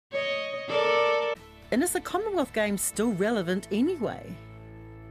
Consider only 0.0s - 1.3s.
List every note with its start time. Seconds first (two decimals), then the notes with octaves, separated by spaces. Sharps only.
0.12 C#5 D#5
0.68 A4 A#4 D5